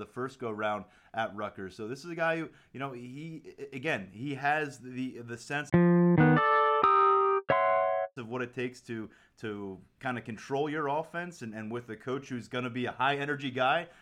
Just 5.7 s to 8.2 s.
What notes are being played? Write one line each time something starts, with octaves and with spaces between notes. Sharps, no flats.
F3
D#3 B3
A4 D5
G4 A#5 D#6 E6
C#5 E5 F#5 C6